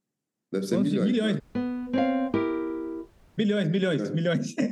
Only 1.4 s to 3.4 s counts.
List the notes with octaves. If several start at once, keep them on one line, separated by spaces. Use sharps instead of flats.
B3
C4 C#5 F5
E4 G4 A#4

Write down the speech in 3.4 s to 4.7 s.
milhões, milhões, é. milhões.